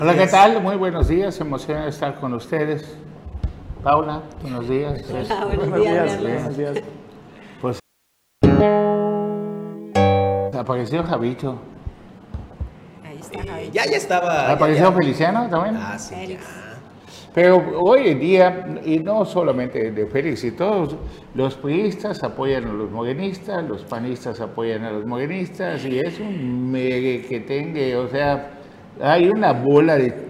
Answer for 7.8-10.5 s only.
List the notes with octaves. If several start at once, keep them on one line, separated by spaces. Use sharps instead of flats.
E2 G2 C#3 E3
G#3
G2 C#5 G5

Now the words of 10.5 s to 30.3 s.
apareció Javito. Ahí está Javito. ya, ya estaba. ¿Apareció Feliciano también? Ah, sí. Pero hoy en día, y no solamente de Félix y todos, los priistas apoyan a los morenistas, los panistas apoyan a los morenistas, y es un que tenga, o sea, hay una bola de